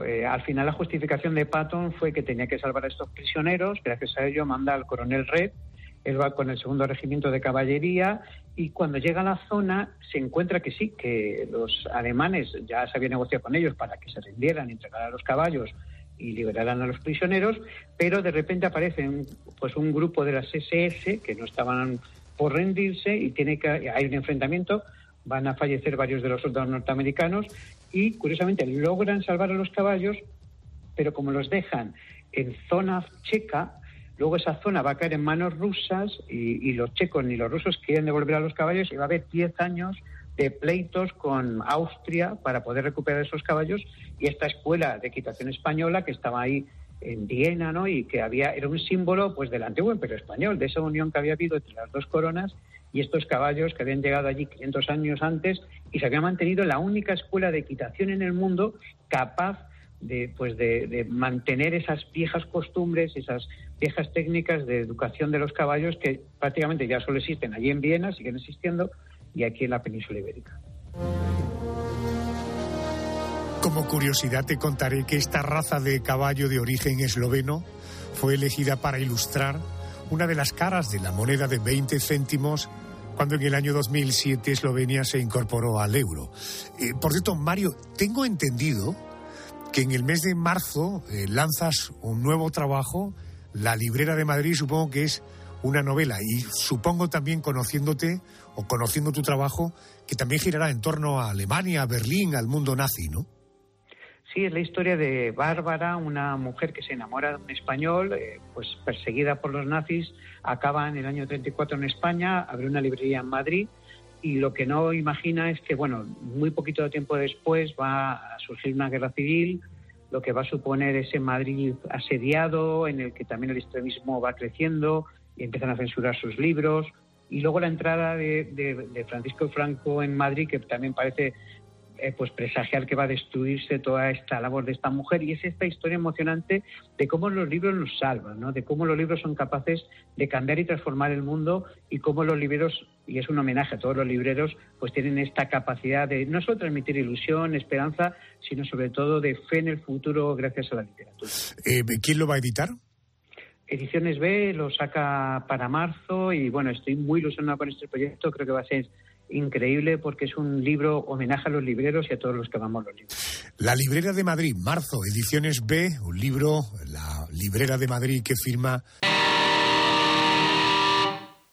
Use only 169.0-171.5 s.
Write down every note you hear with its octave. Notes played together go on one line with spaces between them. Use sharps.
D#3 G3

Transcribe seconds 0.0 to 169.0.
Eh, al final la justificación de Patton fue que tenía que salvar a estos prisioneros. Gracias a ello manda al coronel Red. Él va con el segundo regimiento de caballería y cuando llega a la zona se encuentra que sí, que los alemanes ya se había negociado con ellos para que se rindieran, entregaran los caballos y liberaran a los prisioneros, pero de repente aparece pues un grupo de las SS que no estaban por rendirse y tiene que hay un enfrentamiento van a fallecer varios de los soldados norteamericanos y, curiosamente, logran salvar a los caballos, pero como los dejan en zona checa, luego esa zona va a caer en manos rusas y, los checos ni los rusos quieren devolver a los caballos y va a haber 10 años de pleitos con Austria para poder recuperar esos caballos y esta escuela de equitación española que estaba ahí en Viena, ¿no? Y que había era un símbolo pues del antiguo imperio español, de esa unión que había habido entre las dos coronas y estos caballos que habían llegado allí 500 años antes y se había mantenido la única escuela de equitación en el mundo capaz de, pues de, mantener esas viejas costumbres, esas viejas técnicas de educación de los caballos que prácticamente ya solo existen allí en Viena, siguen existiendo, y aquí en la península ibérica. Como curiosidad te contaré que esta raza de caballo de origen esloveno fue elegida para ilustrar una de las caras de la moneda de 20 céntimos cuando en el año 2007 Eslovenia se incorporó al euro. Eh, por cierto, Mario, tengo entendido que en el mes de marzo eh, lanzas un nuevo trabajo, La Librera de Madrid, supongo que es una novela y supongo también conociéndote o conociendo tu trabajo que también girará en torno a Alemania, a Berlín, al mundo nazi, ¿no? Sí, es la historia de Bárbara, una mujer que se enamora de un español, eh, pues perseguida por los nazis, acaba en el año 34 en España, abre una librería en Madrid y lo que no imagina es que, bueno, muy poquito tiempo después va a surgir una guerra civil, lo que va a suponer ese Madrid asediado, en el que también el extremismo va creciendo y empiezan a censurar sus libros. Y luego la entrada de, de Francisco Franco en Madrid, que también parece eh, pues presagiar que va a destruirse toda esta labor de esta mujer y es esta historia emocionante de cómo los libros nos salvan, ¿no? de cómo los libros son capaces de cambiar y transformar el mundo y cómo los libreros, y es un homenaje a todos los libreros, pues tienen esta capacidad de no solo transmitir ilusión, esperanza, sino sobre todo de fe en el futuro gracias a la literatura. Eh, ¿Quién lo va a editar? Ediciones B lo saca para marzo y bueno, estoy muy ilusionado con este proyecto, creo que va a ser increíble porque es un libro homenaje a los libreros y a todos los que amamos los libros. La Librera de Madrid, marzo, ediciones B, un libro, La Librera de Madrid que firma